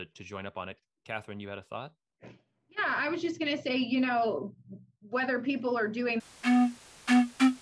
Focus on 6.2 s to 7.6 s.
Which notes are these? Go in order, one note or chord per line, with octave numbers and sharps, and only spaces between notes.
B3
B3
C4